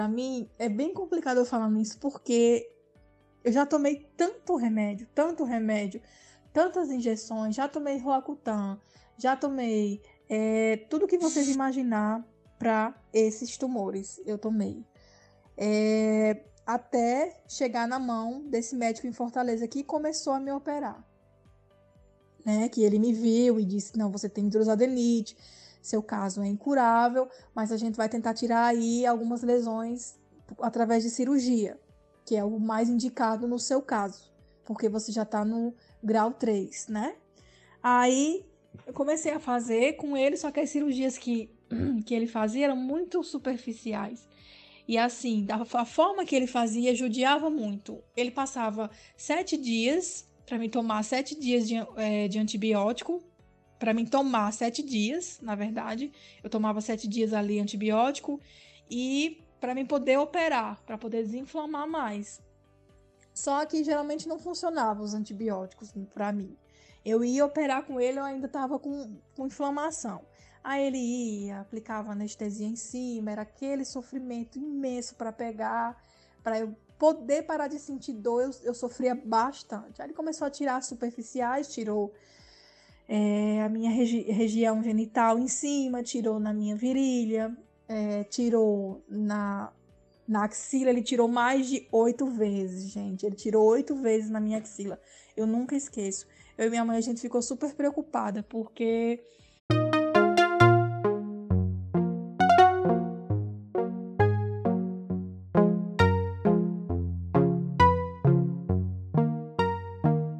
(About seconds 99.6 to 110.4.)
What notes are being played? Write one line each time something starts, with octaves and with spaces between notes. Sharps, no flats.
A#2 D#4 D#5
D#4 D#5
G#3 F4 F5
F4 F5
A#2 F4 F5
G#3
F#2
F3 A#3
F#2 F#5
F5
F#4 F#5
F3 A#3
G#2
F#3 A#3
G#2 G#4 G#5
F#3 A#3
F#2
F3 G#3
F#2 A#4 A#5
F3 G#3
F2
C#3 F3
F2 B4 B5
C#3 F3
F#2
D#3 A#3
F#2 A#4 A#5
D#3 A#3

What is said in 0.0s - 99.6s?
mim é bem complicado eu falar nisso porque eu já tomei tanto remédio, tanto remédio, tantas injeções, já tomei Roacutan, já tomei é, tudo que vocês imaginar para esses tumores, eu tomei. É, até chegar na mão desse médico em Fortaleza que começou a me operar né? Que ele me viu e disse: não, você tem hidrosadenite, seu caso é incurável, mas a gente vai tentar tirar aí algumas lesões através de cirurgia, que é o mais indicado no seu caso, porque você já está no grau 3, né? Aí eu comecei a fazer com ele, só que as cirurgias que, que ele fazia eram muito superficiais. E assim, da forma que ele fazia judiava muito. Ele passava sete dias para mim tomar sete dias de, é, de antibiótico. Para mim tomar sete dias, na verdade. Eu tomava sete dias ali antibiótico. E para mim poder operar, para poder desinflamar mais. Só que geralmente não funcionava os antibióticos para mim. Eu ia operar com ele, eu ainda estava com, com inflamação. Aí ele ia, aplicava anestesia em cima, era aquele sofrimento imenso para pegar, para eu poder parar de sentir dor, eu, eu sofria bastante. Aí ele começou a tirar superficiais, tirou é, a minha regi região genital em cima, tirou na minha virilha, é, tirou na, na axila, ele tirou mais de oito vezes, gente. Ele tirou oito vezes na minha axila. Eu nunca esqueço. Eu e minha mãe, a gente ficou super preocupada, porque